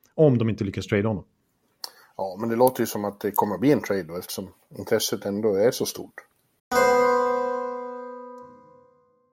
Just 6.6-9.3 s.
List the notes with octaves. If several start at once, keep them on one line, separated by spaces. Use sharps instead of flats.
B3 C5